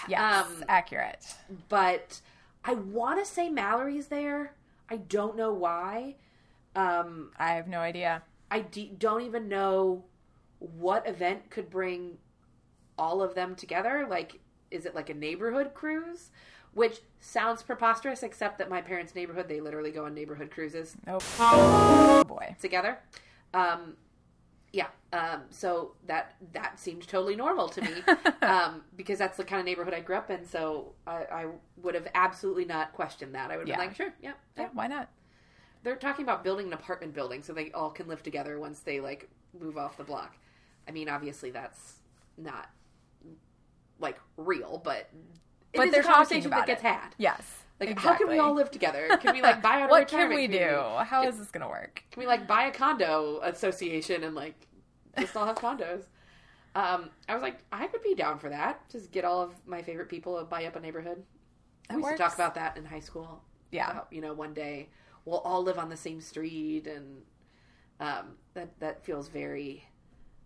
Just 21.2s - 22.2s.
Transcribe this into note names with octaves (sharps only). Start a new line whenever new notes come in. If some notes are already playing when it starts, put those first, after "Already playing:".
A#3
G1 D#2 D5
G#4
C#4 D#4
C#5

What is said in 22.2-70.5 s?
boy. together. Um, yeah, um, so that that seemed totally normal to me um, because that's the kind of neighborhood I grew up in. So I, I would have absolutely not questioned that. I would have Yeah. been like, sure, yeah, Yeah, yeah. why not? They're talking about building an apartment building so they all can live together once they like move off the block. I mean, obviously that's not like real, but But is they're a talking conversation that gets it. had. Yes. Like, how can we all live together? Can we like buy out a what can we do? How is this going to work? Can we like buy a condo association and like just all have condos? Um, I was like, I could be down for that. Just get all of my favorite people to buy up a neighborhood. That we used to talk about that in high school. Yeah. About, you know, one day we'll all live on the same street and Um, that that feels very